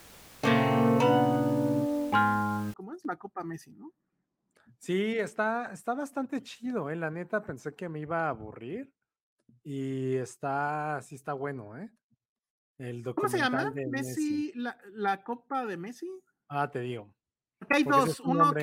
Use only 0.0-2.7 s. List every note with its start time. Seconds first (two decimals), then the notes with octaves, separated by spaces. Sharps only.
0.43 A#2 C#3 A3 A#3 C4
1.00 B3 D4 B4 F#5 A#5
2.12 G#2 G#5 C6 F6